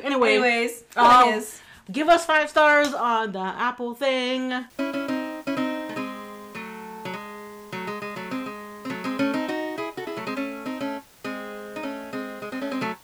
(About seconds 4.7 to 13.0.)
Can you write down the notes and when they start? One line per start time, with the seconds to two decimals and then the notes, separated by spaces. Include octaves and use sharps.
4.79 C#4 E4
4.93 C#4 E4
5.08 C4 D#4
5.47 C#4 E4
5.57 C4 D#4
5.89 A3
5.96 G#3 C4
6.55 F#3 A3
7.05 F#3
7.13 G#3
7.72 F#3 A3
7.87 G#3
8.02 G#3
8.16 F#3 A3
8.31 G#3 C4
8.46 G#3
8.85 C4
8.90 F#3 A3
9.04 G#3 C4
9.19 A3 C#4
9.34 C4 D#4
9.48 D#4 F#4
9.78 E4 G#4
9.97 F#4 A4
10.07 E4 G#4
10.17 F#3 A3
10.27 G#3 C4
10.36 A3 C#4
10.66 C4 D#4
10.81 A3 C#4
11.24 G#3 C4
11.76 D#4
11.83 A3 C#4
12.13 G#3 C4
12.42 G#3
12.52 G#3 C4
12.61 A3 C#4
12.71 G#3 C4
12.81 F#3 A3